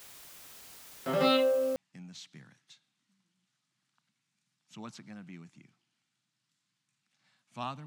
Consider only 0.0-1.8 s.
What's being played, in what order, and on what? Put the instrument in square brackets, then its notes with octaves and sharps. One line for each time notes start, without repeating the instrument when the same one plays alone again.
[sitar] C3
G3
C4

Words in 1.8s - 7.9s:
in the spirit. So, what's it going to be with you? Father,